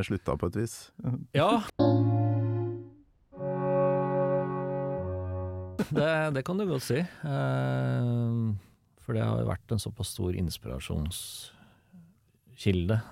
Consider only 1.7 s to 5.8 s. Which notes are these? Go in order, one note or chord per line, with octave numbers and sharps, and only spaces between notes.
A2 C#4 D4 F4
C#3 F#3
F#2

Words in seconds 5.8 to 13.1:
det, det kan du godt si. Eh, for det har jo vært en såpass stor inspirasjonskilde.